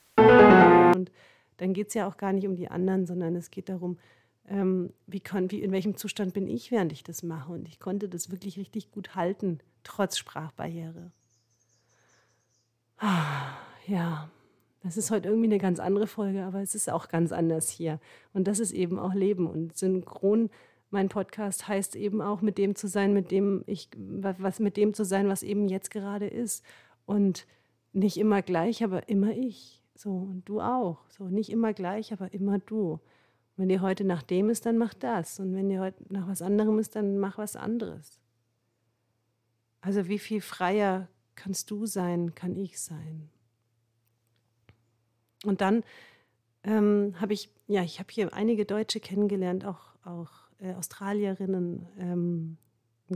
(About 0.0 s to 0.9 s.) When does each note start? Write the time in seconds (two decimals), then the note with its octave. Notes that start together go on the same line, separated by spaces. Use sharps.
0.18 B2 A3 A4
0.28 B3 B4
0.39 G#3 G#4
0.49 F#3 F#4
0.61 F3 F4